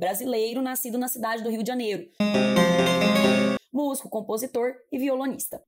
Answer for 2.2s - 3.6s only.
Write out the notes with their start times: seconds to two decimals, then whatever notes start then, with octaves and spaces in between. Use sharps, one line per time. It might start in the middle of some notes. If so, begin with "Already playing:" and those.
Already playing: G#3
2.34 C3
2.56 F3 C5
2.79 C3
2.86 C5
3.01 G#3
3.16 C#5
3.24 C3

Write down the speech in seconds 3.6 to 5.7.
músico, compositor e violonista.